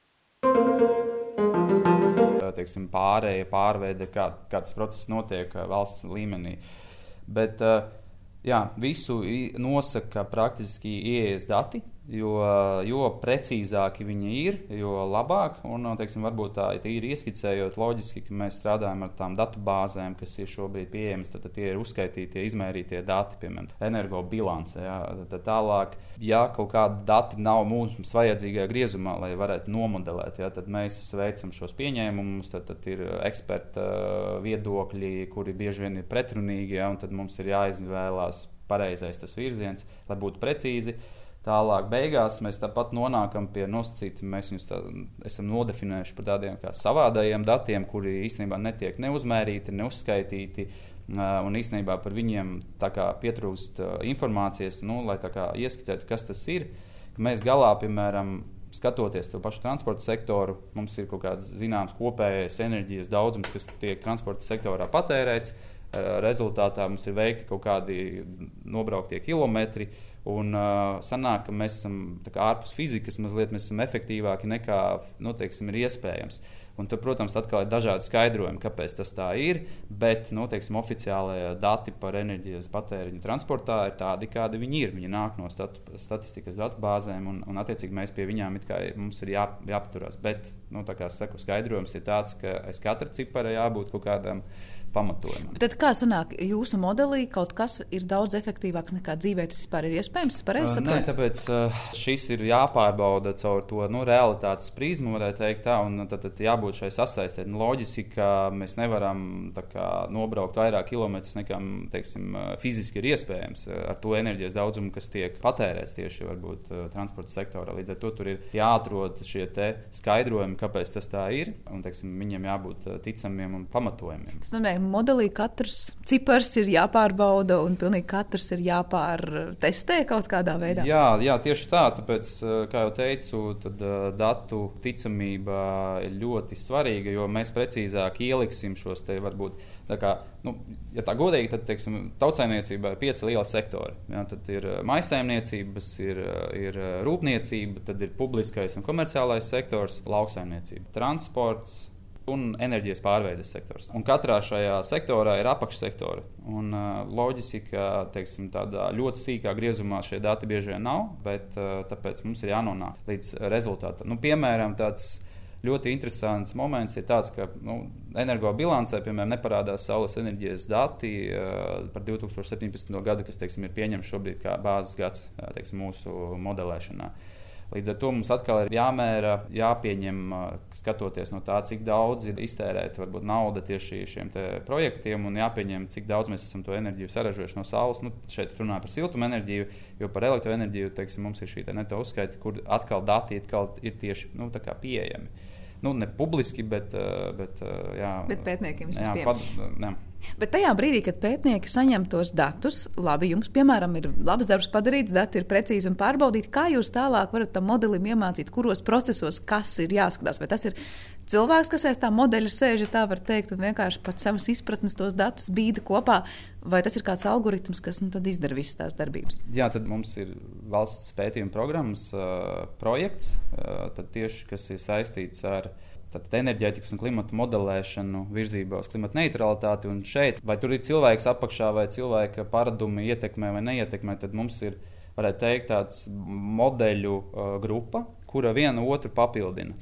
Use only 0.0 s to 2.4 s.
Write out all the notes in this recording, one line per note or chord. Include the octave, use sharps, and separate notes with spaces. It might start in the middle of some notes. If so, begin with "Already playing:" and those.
C4
A#3
A#3
A#3
G#3
F3
G3
F3
G3
A#3